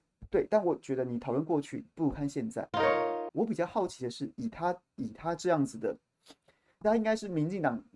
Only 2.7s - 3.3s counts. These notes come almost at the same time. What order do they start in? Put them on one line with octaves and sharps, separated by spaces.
F4 D#4 A#4 C#5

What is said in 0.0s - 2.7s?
对。但我觉得你讨论过去不如看现在。